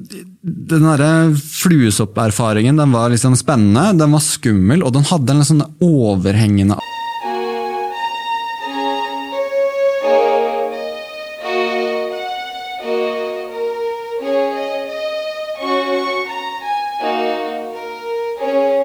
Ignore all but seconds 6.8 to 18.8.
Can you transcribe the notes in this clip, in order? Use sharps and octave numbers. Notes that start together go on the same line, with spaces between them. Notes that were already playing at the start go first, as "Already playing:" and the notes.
Already playing: A#5
A#3 F#4 G#5
A#5
C#4 G#4 A#5
C#5
A#3 D#4 G#4
D#5
A#3 F#4 D#5
F#5
A#3 F#4 D#5
A#4
C#4 G#4 C#5
D#5
D#5
C#4 F#4 C#6
C#6
A#5
G#5
A#3 D#4 F#4
A#4
C#4 G#4 C#5